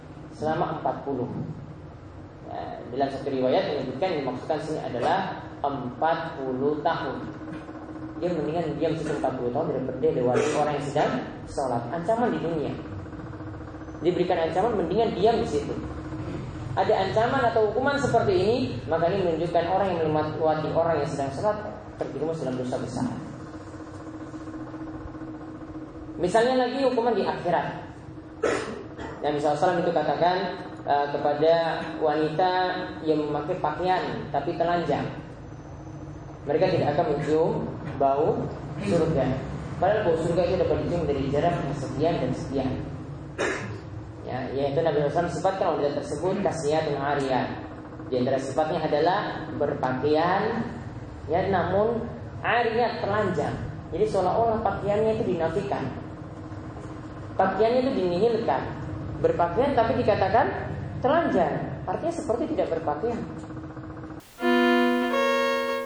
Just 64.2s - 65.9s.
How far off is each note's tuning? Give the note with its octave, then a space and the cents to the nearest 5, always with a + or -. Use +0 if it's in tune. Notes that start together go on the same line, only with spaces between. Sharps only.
B3 +0 F4 +0
A#4 +0 C#5 -25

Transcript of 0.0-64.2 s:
Selama 40 ya, Dalam satu riwayat menyebutkan yang dimaksudkan sini adalah 40 tahun dia mendingan diam situ 40 tahun daripada dia lewati orang yang sedang sholat. Ancaman di dunia. Diberikan ancaman mendingan diam di situ. Ada ancaman atau hukuman seperti ini, maka ini menunjukkan orang yang melewati orang yang sedang sholat terjerumus dalam dosa besar. Misalnya lagi hukuman di akhirat. Misalnya salam itu katakan uh, kepada wanita yang memakai pakaian tapi telanjang mereka tidak akan mencium bau surga. Padahal bau surga itu dapat dicium dari jarak sekian dan sekian. Ya, yaitu Nabi Muhammad sifatkan wanita tersebut dan ariyah. Di antara sifatnya adalah berpakaian ya namun ariyah telanjang. Jadi seolah-olah pakaiannya itu dinafikan. Pakaiannya itu dinihilkan. Berpakaian tapi dikatakan telanjang. Artinya seperti tidak berpakaian.